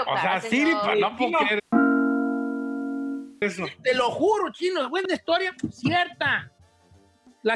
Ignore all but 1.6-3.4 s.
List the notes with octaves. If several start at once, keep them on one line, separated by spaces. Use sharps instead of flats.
A#3 C#4 E4 F6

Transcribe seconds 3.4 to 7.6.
eso. Te lo juro, chino, es buena historia, cierta. La